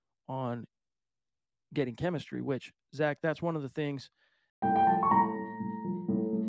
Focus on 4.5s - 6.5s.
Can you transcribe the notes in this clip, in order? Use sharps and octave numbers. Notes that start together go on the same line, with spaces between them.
A2 G5
G5
F3 A5
C#6
A2 A#5
A3
A2
F3
A2
A3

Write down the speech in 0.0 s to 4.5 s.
on getting chemistry, which, Zach, that's one of the things,